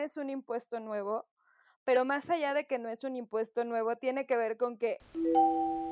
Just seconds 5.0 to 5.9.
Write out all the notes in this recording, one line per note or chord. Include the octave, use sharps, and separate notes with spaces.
E4
B4
G5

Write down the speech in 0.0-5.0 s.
es un impuesto nuevo, pero más allá de que no es un impuesto nuevo, tiene que ver con que